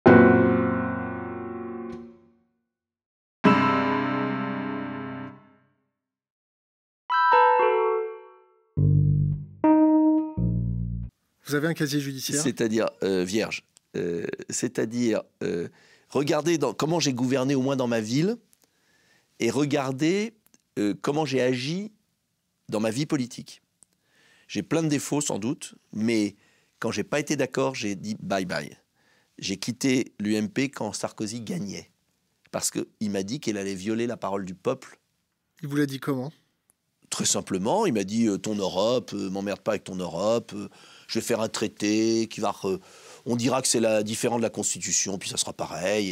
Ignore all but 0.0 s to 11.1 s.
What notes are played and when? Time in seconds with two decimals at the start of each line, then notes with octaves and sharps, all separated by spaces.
0.06 F#2 A#2 C4 F#4 B4
3.44 G2 C3 G#3 B5 E6 E7
7.10 B5 E6 G6
7.32 B4 A5 A#5
7.59 F#4 A4
8.77 G1
9.64 D#4
10.37 A#1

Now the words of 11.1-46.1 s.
Vous avez un casier judiciaire? C'est-à-dire euh, vierge. Euh, C'est-à-dire euh, regarder dans, comment j'ai gouverné au moins dans ma ville et regarder euh, comment j'ai agi dans ma vie politique. J'ai plein de défauts sans doute, mais quand j'ai pas été d'accord, j'ai dit bye bye. J'ai quitté l'UMP quand Sarkozy gagnait parce qu'il m'a dit qu'il allait violer la parole du peuple Il vous l'a dit comment? Très simplement, il m'a dit euh, ton Europe, euh, m'emmerde pas avec ton Europe, euh, je vais faire un traité qui va. on dira que c'est la différent de la Constitution, puis ça sera pareil.